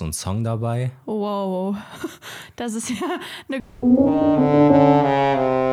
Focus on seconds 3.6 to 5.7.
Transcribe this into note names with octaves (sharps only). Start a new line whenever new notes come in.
B3
C4
C#4
D#3 D4
D4
D3 C4
D4
D3 C#4
C#3
C3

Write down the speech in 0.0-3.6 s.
du einen Song dabei? Wow, das ist ja eine